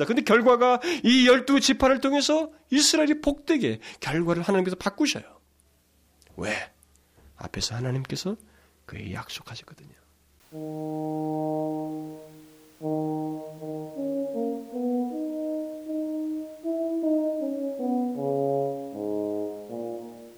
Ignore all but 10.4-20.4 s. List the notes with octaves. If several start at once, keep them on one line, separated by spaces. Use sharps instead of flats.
D#3
D#3
D#3
C#4
A#3
B3
D#4
D#4
E4
D#4
C#4
B3
C#3
G#2
A#2